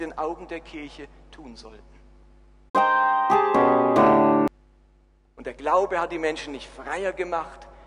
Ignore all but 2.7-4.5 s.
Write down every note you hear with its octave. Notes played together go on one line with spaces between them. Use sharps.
C5 D#5 G5 A#5
G4 G#4 A5
B2 C#4
A2 D3 D4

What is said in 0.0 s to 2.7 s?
den Augen der Kirche tun sollten.